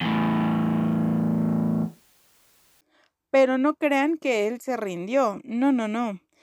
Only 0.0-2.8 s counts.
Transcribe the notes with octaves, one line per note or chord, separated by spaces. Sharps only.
E2 A2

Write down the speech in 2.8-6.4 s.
Pero no crean que él se rindió, no, no, no,